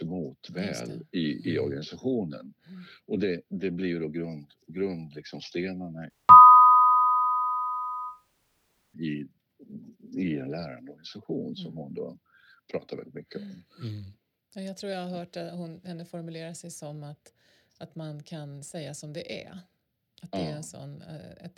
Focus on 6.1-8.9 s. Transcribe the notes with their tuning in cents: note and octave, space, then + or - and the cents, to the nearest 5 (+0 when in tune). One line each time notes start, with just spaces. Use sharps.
B5 +20 D#6 +0